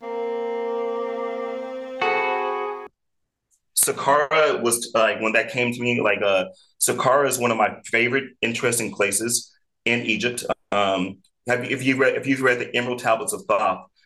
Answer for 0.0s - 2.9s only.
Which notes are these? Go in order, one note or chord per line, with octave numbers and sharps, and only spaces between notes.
A#3 C4
F#4 G#4 A4 F#5 B5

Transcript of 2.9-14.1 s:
Saqqara was like when that came to me, like uh, Saqqara is one of my favorite, interesting places in Egypt. Um, have, if you read, if you've read the Emerald Tablets of Thoth,